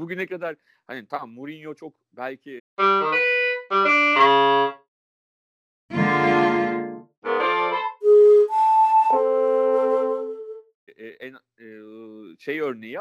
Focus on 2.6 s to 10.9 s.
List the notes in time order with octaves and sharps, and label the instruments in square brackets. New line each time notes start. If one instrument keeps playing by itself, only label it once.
[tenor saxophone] G3
D#3
B4
G3
D4
C#3
[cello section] D3 G#3 A#3 F4
[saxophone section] G#2 C#3 B3 [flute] A#4
[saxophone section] F3 D5 [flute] A4
[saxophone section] A4 C5 [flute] B5
[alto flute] G#4
A5
[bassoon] C4 [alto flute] A4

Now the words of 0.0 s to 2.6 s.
bugüne kadar hani tamam Mourinho çok belki